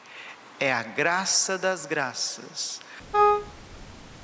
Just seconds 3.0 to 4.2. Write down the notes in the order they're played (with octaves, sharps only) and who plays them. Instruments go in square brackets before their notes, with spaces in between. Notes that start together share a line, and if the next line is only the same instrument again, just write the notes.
[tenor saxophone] G#4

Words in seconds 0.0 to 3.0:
É a graça das graças.